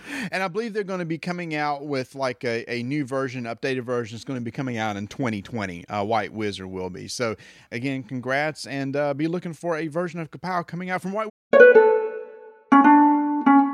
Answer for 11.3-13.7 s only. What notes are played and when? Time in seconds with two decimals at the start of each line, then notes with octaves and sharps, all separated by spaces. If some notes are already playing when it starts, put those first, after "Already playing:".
11.53 C#5
11.60 B4
11.75 A4
12.72 C#4
12.84 D4
13.46 C#4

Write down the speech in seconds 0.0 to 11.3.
And I believe they're going to be coming out with like a, a new version, updated version. It's going to be coming out in 2020. Uh, White Wizard will be. So again, congrats, and uh, be looking for a version of Kapow coming out from White